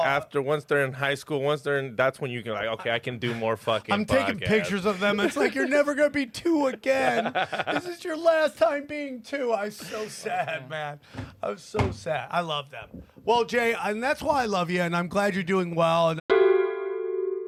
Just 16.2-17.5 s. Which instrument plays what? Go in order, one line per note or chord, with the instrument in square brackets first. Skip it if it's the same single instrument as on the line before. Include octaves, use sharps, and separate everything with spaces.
[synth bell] F#4 G4 A4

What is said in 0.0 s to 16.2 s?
After once they're in high school, once they're in, that's when you can like, okay, I can do more fucking. I'm taking podcasts. pictures of them. It's like you're never gonna be two again. this is your last time being two. I'm so sad, man. I'm so sad. I love them. Well, Jay, and that's why I love you, and I'm glad you're doing well, and